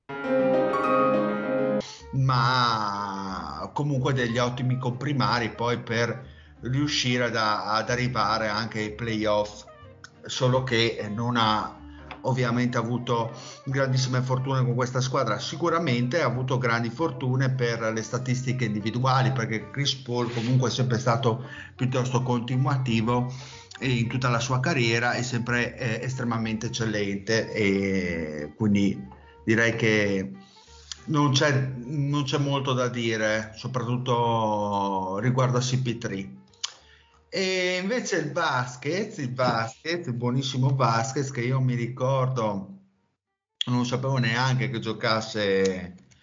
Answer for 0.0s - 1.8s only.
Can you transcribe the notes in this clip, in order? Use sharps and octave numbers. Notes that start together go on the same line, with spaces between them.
C#3
C4
G3
D#4
C#3 C#6
C4 D#6
G#3
D#4
C#3
C4
G#3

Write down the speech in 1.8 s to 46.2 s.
ma comunque degli ottimi comprimari poi per riuscire ad, ad arrivare anche ai playoff solo che non ha ovviamente avuto grandissime fortune con questa squadra. Sicuramente ha avuto grandi fortune per le statistiche individuali perché Chris Paul comunque è sempre stato piuttosto continuativo in tutta la sua carriera è sempre eh, estremamente eccellente e quindi direi che non c'è, non c'è molto da dire soprattutto riguardo a CP3 e invece il basket, il basket, il buonissimo basket che io mi ricordo, non sapevo neanche che giocasse,